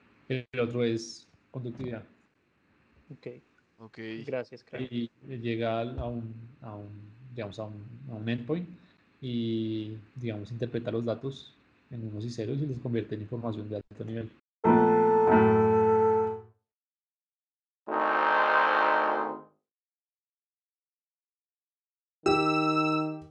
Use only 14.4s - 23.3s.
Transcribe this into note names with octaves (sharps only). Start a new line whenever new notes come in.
A#1 A3 B3 A4
F#2 A2
G#1 D2 D#4 C5
D#3 G4 E6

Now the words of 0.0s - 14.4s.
El, el, otro es conductividad. Ok. Ok. Gracias, Craig. Y llega a un, a un, digamos, a un, a un endpoint y, digamos, interpreta los datos en unos y ceros y los convierte en información de alto nivel.